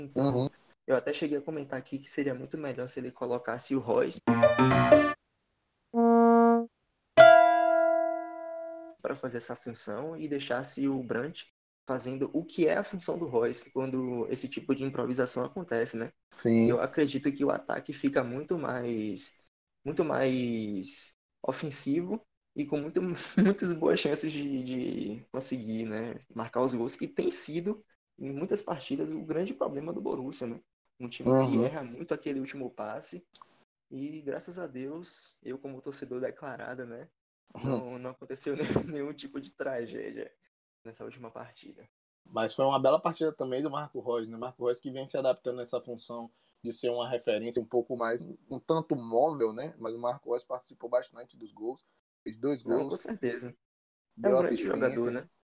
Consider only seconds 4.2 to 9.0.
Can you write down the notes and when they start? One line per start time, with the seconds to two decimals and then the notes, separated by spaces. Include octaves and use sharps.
4.27 A#2
4.43 D5
4.59 C3
4.71 B1
4.92 D4
5.96 A#3
7.17 E4 F5